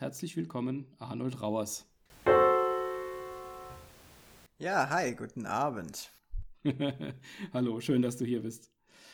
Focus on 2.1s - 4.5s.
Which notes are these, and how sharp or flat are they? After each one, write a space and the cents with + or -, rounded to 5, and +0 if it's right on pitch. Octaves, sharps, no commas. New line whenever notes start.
F#4 +0 A4 +0 C5 +0